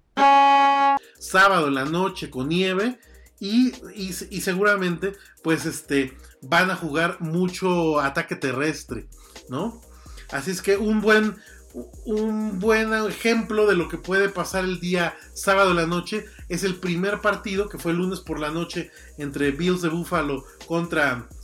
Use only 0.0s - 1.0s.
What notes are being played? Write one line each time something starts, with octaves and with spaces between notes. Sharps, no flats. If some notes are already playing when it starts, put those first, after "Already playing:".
C#4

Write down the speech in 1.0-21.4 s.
sábado en la noche con nieve y, y, seguramente pues este van a jugar mucho ataque terrestre, ¿no? Así es que un buen un buen ejemplo de lo que puede pasar el día sábado en la noche es el primer partido que fue el lunes por la noche entre Bills de Buffalo contra